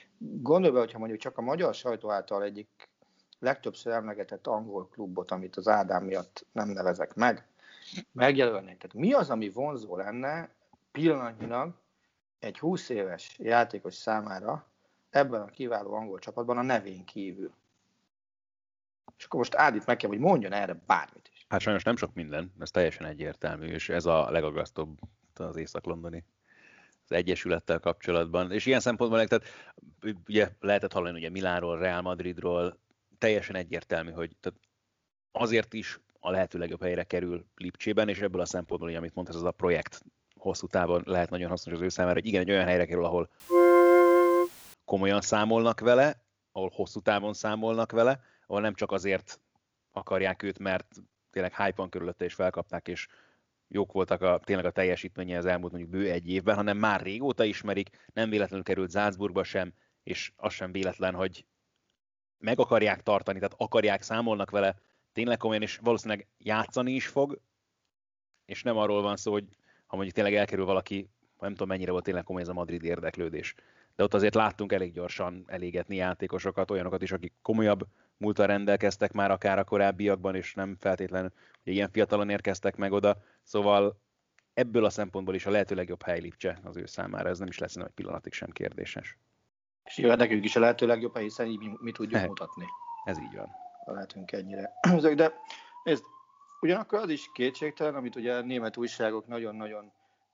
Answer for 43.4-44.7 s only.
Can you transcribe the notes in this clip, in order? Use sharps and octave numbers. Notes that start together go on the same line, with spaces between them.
F4 C5 C6